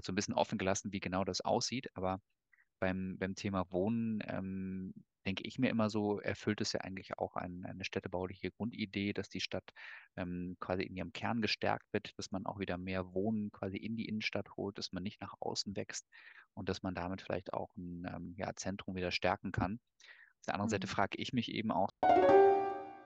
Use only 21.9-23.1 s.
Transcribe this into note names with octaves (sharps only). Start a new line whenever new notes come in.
F#5
F5
F#4
C#5
G4